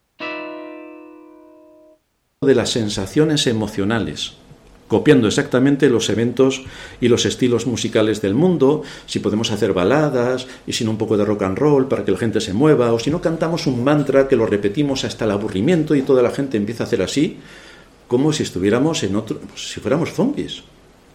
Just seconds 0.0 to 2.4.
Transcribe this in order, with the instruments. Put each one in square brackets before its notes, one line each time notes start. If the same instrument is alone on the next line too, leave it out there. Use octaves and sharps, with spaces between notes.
[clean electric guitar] D#4 F4 B4 D5 E5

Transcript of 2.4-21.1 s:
de las sensaciones emocionales, copiando exactamente los eventos y los estilos musicales del mundo, si podemos hacer baladas y sin un poco de rock and roll para que la gente se mueva, o si no cantamos un mantra que lo repetimos hasta el aburrimiento y toda la gente empieza a hacer así, como si estuviéramos en otro, si fuéramos zombies.